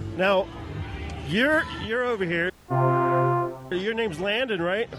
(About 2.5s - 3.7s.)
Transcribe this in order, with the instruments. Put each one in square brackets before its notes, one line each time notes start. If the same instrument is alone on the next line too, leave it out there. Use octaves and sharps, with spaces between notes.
[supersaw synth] C3 [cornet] F4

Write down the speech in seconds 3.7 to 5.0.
Your name's Landon, right?